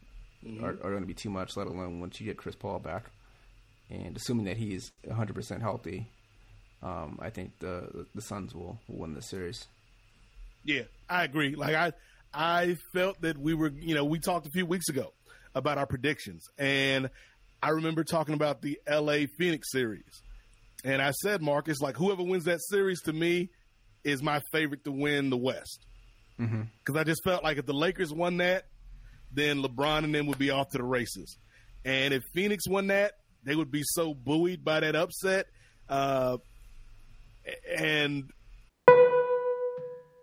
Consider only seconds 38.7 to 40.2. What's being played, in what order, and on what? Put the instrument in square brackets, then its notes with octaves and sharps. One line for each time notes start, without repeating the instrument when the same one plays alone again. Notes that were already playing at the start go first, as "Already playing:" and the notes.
[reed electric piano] B4